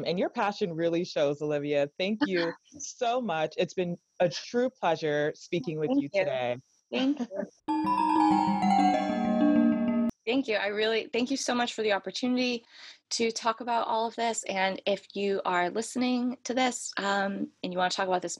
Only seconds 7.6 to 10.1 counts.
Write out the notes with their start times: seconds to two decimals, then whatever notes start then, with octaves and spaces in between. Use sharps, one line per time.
7.68 D#4 A5
7.84 G3 B5
7.98 D#4 A#5
8.09 A5
8.16 D#4 G#5
8.31 G3 G5
8.47 G3
8.62 G3 F#5
8.70 G5
8.78 D4 F#5
8.93 D4 D#5
9.09 A#3
9.25 G3
9.41 D4
9.56 A#3
9.72 A#3
9.88 A#3